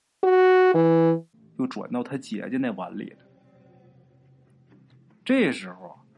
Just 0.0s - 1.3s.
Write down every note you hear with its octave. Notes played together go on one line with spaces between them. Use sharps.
F#4
E3